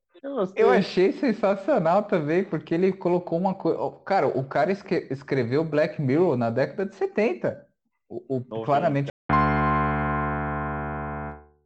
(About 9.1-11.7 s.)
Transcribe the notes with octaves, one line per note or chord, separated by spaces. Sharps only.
D2 C6